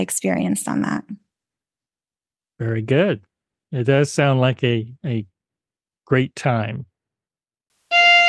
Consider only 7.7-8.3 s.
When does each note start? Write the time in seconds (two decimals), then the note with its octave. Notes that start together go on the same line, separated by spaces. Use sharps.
7.93 F5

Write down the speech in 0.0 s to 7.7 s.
experienced on that. Very good. It does sound like a, a great time